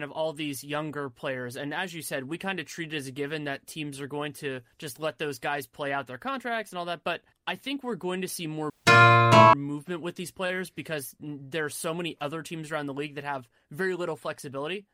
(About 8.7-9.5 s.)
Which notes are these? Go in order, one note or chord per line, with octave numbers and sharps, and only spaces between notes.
A#2 F4
A3 E4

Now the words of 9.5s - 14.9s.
movement with these players because there are so many other teams around the league that have very little flexibility.